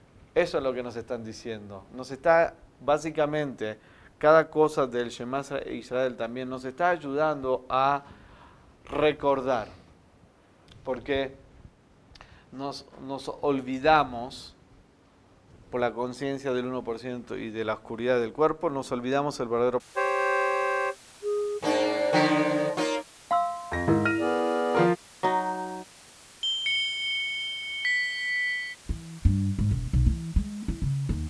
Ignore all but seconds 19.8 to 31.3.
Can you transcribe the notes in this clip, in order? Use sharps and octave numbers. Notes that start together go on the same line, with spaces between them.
G4 C5 C#5
G#4
G#2 A#3 D4 D#4
D5
D3 D#3 F3
A#3 D#4 F4 C#5
F5 C6 E6
F2 A#6
G#2 E4 A#4
F6 A#6 D#7
B3 G#4 D5
F3 F4 A#4
F#3 D#4
G7
C#7
B6
E3
G2
G#2
E1
B1
E3
G#3
E4
C#3
D#2